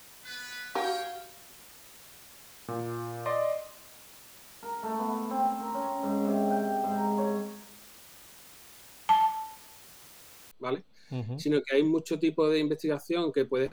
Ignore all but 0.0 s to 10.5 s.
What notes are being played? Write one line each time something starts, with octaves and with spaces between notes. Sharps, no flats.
B3 B4
F#4 G4 C#5 F5 G5 G#5
A#2
D5 D#5 C6
A#4
A3
B3
C4
A#4
C#4
G#2
C3
G5
G#2
A#5
C#5
A5